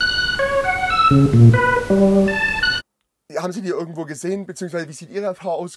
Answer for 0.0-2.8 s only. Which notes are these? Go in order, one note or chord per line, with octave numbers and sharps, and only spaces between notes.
F#6
C#5
F#5
E6
C#3
A#2
B4
G3
A5
F#6